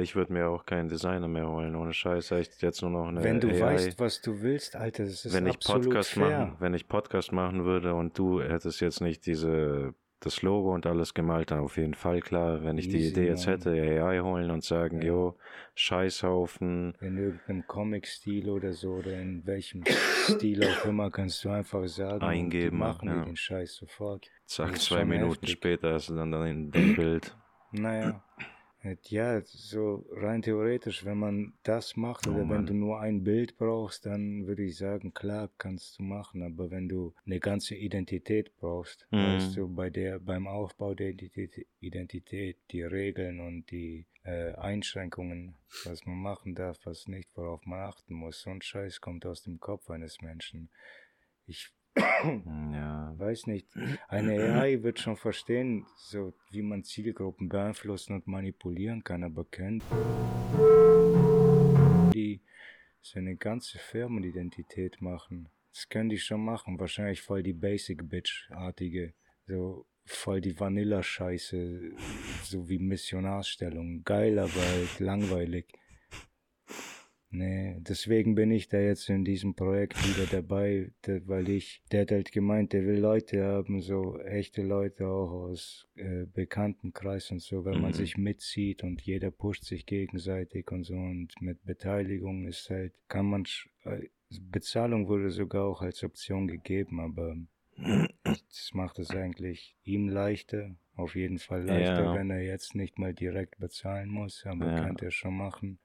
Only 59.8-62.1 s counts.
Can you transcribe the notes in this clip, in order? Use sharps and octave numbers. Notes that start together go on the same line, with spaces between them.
B1 A#2 F#3 B3
D2 D3 F3 A3
D2 C#3 F3 A#3
F#2 C#3 F3 A#3